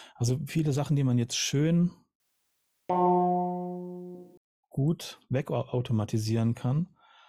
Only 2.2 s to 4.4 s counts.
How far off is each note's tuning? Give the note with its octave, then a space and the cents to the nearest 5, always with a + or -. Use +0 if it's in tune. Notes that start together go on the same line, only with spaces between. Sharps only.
F3 +40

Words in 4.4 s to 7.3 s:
gut wegautomatisieren kann.